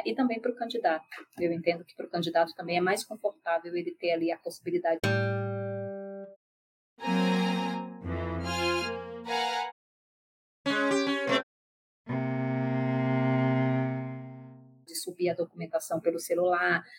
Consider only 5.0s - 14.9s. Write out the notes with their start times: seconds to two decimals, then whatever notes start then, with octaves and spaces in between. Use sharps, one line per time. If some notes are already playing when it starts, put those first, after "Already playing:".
5.04 A2 G3
7.02 F#3 A#3 C4 G#5 A#5
8.03 F2 E3
8.46 F4 C5 G#5 F6
8.86 A#3
9.27 A#4 B4 F5 F#5 G#5 A#5
10.66 G#3 C#4
10.91 G4
11.07 C#4
11.27 B2 A3 C4
12.08 C3 A#3